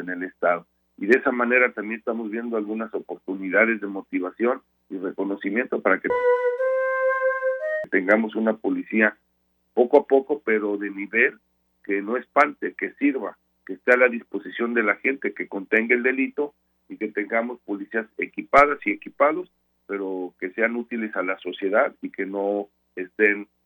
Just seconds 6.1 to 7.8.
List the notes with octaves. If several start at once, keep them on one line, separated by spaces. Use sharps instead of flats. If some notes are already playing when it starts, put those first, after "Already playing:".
Already playing: B4
C5
D#5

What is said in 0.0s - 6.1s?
en el Estado. Y de esa manera también estamos viendo algunas oportunidades de motivación y reconocimiento para que